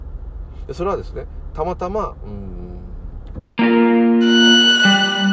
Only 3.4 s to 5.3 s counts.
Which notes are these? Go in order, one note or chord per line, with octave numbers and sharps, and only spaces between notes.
A#3 F4 A#4
F#6
G3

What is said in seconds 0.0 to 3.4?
でそれはですねたまたまうん